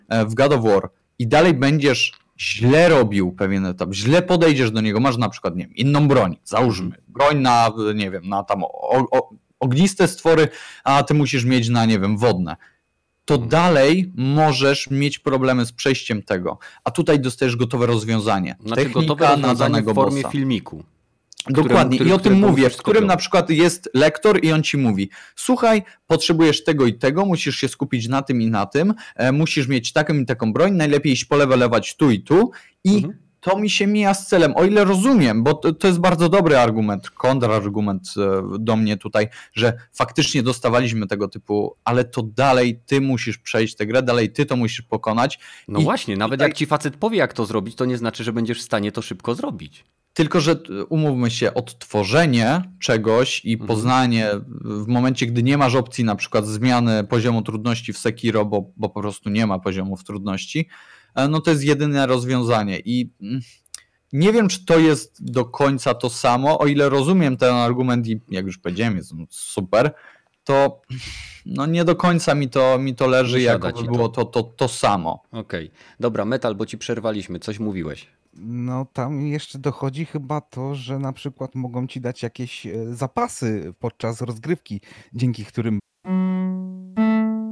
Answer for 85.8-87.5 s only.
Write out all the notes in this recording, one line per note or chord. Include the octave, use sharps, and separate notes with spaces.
F#3
A3